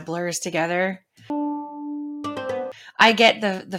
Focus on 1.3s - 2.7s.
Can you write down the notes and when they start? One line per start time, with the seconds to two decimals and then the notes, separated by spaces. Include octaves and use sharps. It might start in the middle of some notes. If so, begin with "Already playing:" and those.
Already playing: D4
2.24 D4
2.37 C4
2.49 B3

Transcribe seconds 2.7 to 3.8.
I get the the